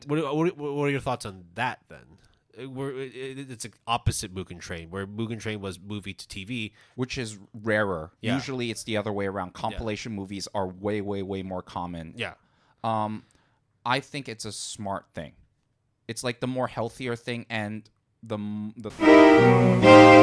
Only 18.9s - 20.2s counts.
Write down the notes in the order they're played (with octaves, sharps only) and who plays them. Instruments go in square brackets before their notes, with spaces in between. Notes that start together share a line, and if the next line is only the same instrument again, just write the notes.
[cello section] D#4 E4 G4 A#4
B2 F#3
A2 D#4 G4 C5 F5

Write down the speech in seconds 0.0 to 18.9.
what, what, what are your thoughts on that then? Uh, it- it's an opposite Mugen Train, where Mugen Train was movie to TV. which is rarer. Yeah. Usually it's the other way around. Compilation movies are way, way, way more common. Yeah. Um, I think it's a smart thing. It's like the more healthier thing and the the